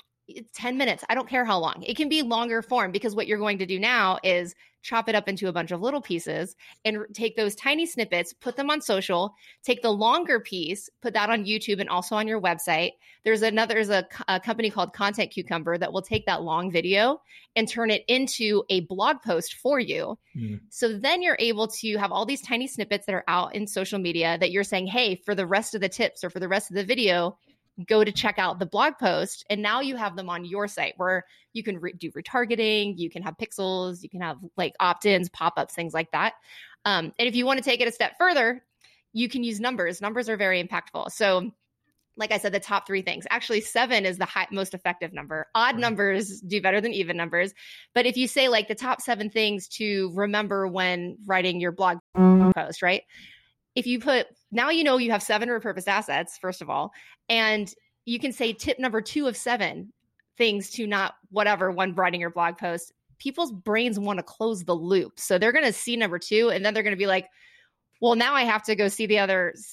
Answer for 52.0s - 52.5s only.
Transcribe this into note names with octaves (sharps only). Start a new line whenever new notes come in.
F#3